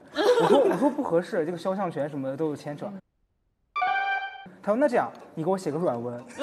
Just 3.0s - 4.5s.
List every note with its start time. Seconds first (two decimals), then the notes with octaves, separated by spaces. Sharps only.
3.76 D6
3.82 F#5
3.87 G5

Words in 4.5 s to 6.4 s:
他说那这样，你给我写个软文。